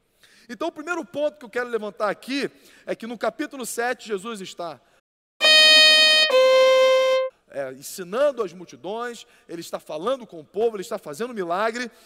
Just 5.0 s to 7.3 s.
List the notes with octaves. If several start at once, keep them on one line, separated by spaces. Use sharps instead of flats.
D#5
C5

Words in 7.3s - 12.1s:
é, ensinando as multidões, ele está falando com o povo, ele está fazendo milagre,